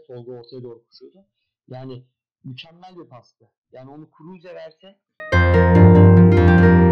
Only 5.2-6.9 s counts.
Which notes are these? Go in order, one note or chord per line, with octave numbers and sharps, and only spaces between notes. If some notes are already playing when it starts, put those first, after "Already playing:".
Already playing: D#5
F2 C5
F3 A#4
G2 F4
G2 C4
F3
F4
F2
G4
F2 A#4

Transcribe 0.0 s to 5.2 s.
Tolga ortaya doğru koşuyordu. Yani mükemmel bir pastı. Yani onu Cruz'e verse